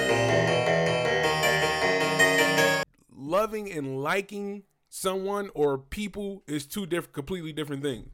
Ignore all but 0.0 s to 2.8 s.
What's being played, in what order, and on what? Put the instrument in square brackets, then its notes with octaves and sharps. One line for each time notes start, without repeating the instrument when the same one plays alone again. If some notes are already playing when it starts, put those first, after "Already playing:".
Already playing: [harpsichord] C2 D#5
A#2
E2
B2
E2
B2
D#2
D#3
D#2 D5
D#3
F#2
D#3
F#2 D#5
D#3 D5
D#3 C#5